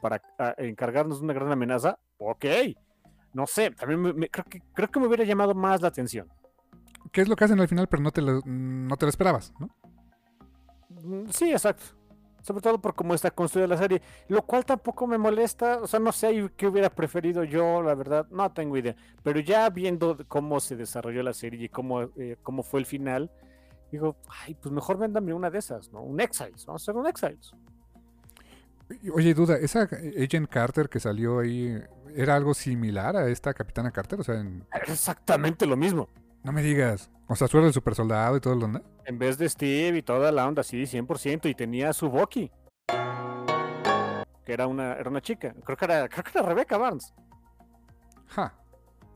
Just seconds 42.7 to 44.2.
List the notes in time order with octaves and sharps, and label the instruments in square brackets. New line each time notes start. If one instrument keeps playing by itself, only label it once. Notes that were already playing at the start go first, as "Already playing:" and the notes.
[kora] B2 C#4 [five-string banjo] F5
[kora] D#3 [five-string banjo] F#4
[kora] G#2 [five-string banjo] C#5 G5 A5